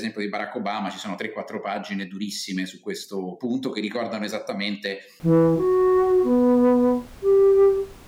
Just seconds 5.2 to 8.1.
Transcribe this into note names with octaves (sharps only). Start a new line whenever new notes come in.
E3
F#4
B3
G4